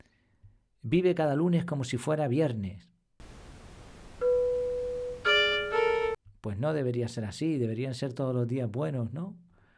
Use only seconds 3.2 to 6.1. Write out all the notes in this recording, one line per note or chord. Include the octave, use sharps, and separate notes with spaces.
B4
G#4 D5 F6
A4 A#4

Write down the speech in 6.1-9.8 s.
Pues no debería ser así, deberían ser todos los días buenos, ¿no?